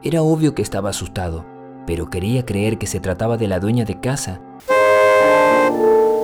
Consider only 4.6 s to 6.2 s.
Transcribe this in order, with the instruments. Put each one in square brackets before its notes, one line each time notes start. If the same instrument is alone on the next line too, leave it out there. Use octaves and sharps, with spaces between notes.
[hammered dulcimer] D#4 G#4 [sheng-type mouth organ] C5
[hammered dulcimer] D#3 D4
A#2 D#3
A4